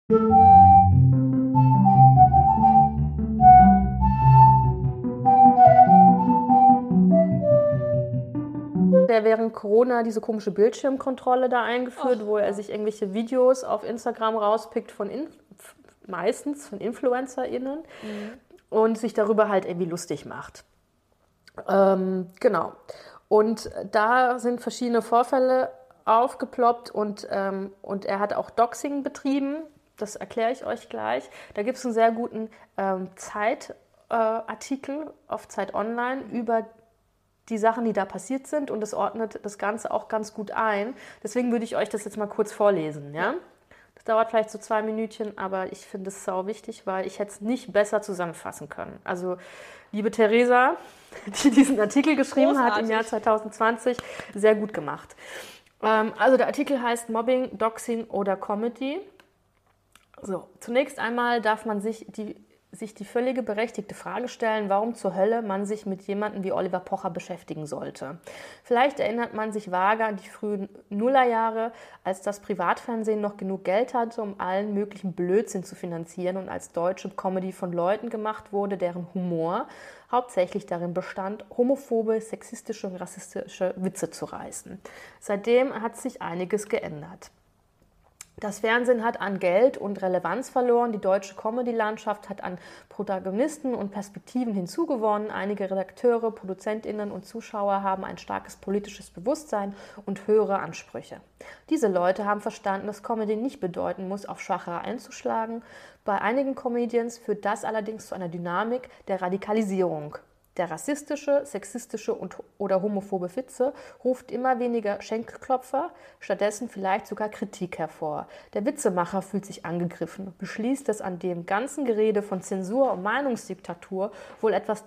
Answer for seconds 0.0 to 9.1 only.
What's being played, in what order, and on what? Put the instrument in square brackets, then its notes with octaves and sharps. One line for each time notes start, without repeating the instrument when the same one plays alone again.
[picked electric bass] A3 [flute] A4
[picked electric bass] F#2 [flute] G5
[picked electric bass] F#2
F#2
C3
C4
C4
[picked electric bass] C3 [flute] A5
[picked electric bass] G3
[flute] G5
[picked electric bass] C3
[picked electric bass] D2 [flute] F#5
[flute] G5
[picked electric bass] D2
[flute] A5
[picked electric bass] A3 [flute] G5
[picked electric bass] D2
D2
A3
[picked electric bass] C2 [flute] F#5
[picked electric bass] G3
C2
[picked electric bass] C2 [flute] A5
[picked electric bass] C3
C2
B2
B2
B3
[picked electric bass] B3 [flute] G5
[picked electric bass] B3
[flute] F#5
[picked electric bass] B2 [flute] E5
[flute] F#5
[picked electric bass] F#3 [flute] G5
[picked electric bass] B3
[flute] A5
[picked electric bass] B3
[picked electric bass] B3 [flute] G5
[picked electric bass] B3
F#3
[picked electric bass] D4 [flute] E5
[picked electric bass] B2
[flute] D5
[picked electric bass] B2
B2
B2
B2
D4
D4
F#3
[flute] C5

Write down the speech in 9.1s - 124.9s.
ja während Corona diese komische Bildschirmkontrolle da eingeführt, Och, wo er sich irgendwelche Videos auf Instagram rauspickt von in meistens von InfluencerInnen mhm. und sich darüber halt irgendwie lustig macht. Ähm, genau. Und da sind verschiedene Vorfälle aufgeploppt und, ähm, und er hat auch Doxing betrieben. Das erkläre ich euch gleich. Da gibt es einen sehr guten ähm, Zeitartikel äh, auf Zeit Online über die Sachen, die da passiert sind und es ordnet das Ganze auch ganz gut ein. Deswegen würde ich euch das jetzt mal kurz vorlesen. Ja? Das dauert vielleicht so zwei Minütchen, aber ich finde es sau wichtig, weil ich hätte es nicht besser zusammenfassen können. Also, liebe Theresa, die diesen Artikel geschrieben Großartig. hat im Jahr 2020, sehr gut gemacht. Ähm, also der Artikel heißt Mobbing, Doxing oder Comedy. So, zunächst einmal darf man sich die sich die völlige berechtigte Frage stellen, warum zur Hölle man sich mit jemandem wie Oliver Pocher beschäftigen sollte. Vielleicht erinnert man sich vage an die frühen Nullerjahre, als das Privatfernsehen noch genug Geld hatte, um allen möglichen Blödsinn zu finanzieren und als deutsche Comedy von Leuten gemacht wurde, deren Humor hauptsächlich darin bestand, homophobe, sexistische und rassistische Witze zu reißen. Seitdem hat sich einiges geändert. Das Fernsehen hat an Geld und Relevanz verloren, die deutsche Comedy-Landschaft hat an Protagonisten und Perspektiven hinzugewonnen, einige Redakteure, Produzentinnen und Zuschauer haben ein starkes politisches Bewusstsein und höhere Ansprüche. Diese Leute haben verstanden, dass Comedy nicht bedeuten muss, auf Schwachere einzuschlagen. Bei einigen Comedians führt das allerdings zu einer Dynamik der Radikalisierung. Der rassistische, sexistische und, oder homophobe Witze ruft immer weniger Schenkklopfer, stattdessen vielleicht sogar Kritik hervor. Der Witzemacher fühlt sich angegriffen, beschließt, dass an dem ganzen Gerede von Zensur und Meinungsdiktatur wohl etwas